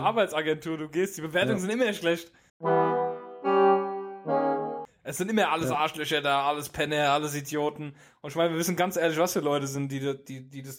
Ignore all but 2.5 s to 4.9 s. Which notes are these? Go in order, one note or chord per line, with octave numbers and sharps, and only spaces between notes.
E3 G3 B3 E4
G3 C#4 G4
D#3 A#3 C#4 G#4